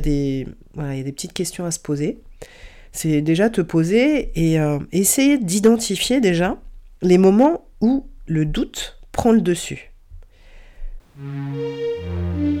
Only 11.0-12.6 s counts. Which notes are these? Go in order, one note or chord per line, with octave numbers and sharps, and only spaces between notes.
C#3
A#4
F2
D4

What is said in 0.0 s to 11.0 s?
a des petites questions à se poser. C'est déjà te poser et euh, essayer d'identifier déjà les moments où le doute prend le dessus.